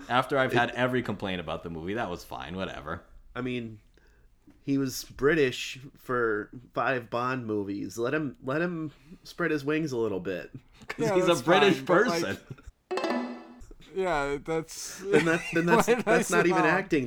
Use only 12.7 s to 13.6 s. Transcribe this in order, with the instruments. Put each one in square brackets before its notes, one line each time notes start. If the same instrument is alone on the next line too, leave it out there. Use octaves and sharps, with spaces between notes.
[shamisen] F#4
C5
E4
B3